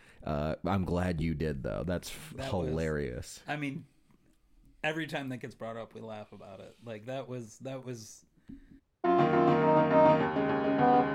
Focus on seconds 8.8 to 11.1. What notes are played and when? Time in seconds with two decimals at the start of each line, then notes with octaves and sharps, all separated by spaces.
9.04 F#2 F4
9.18 D#3 A#3
9.33 F#2 F4
9.47 D#3 A#3
9.62 F#2 D#4
9.77 D#3 A#3
9.91 F#2 D#4
10.05 D#3 A#3
10.20 D#2
10.35 C#3 G#3
10.49 D#2
10.64 C#3 G#3
10.79 D#2 B3
10.93 C#3 G#3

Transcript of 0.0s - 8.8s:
Uh, I'm glad you did though. That's f- That was- hilarious. I mean, every time that gets brought up, we laugh about it. Like that was that was,